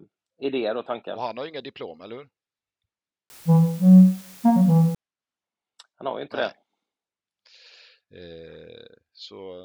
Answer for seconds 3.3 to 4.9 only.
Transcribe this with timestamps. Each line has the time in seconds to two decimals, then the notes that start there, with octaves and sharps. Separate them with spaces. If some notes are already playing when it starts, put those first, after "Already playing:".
3.48 E3
3.80 F#3
4.45 A#3
4.56 F#3
4.67 E3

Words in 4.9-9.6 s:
Han har ju inte Nej. det. Eh, så...